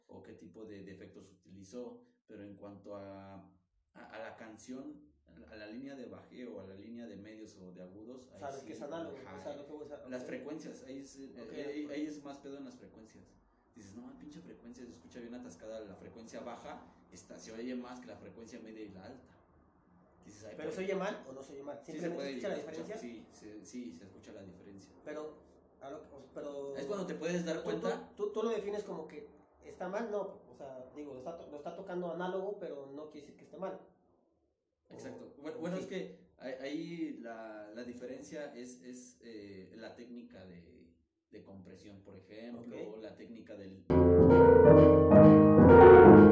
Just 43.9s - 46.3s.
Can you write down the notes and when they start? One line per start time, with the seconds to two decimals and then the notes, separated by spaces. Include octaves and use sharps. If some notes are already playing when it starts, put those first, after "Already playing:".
Already playing: F2 D3 F#4
44.18 F2 D3
44.30 A#4
44.41 B4
44.65 F2 D#3 D5
45.11 G#2 D#3 D#5
45.57 F2 D3 B4
45.69 A#4
45.81 F#4
45.93 F4
46.04 G#2 D#3 F4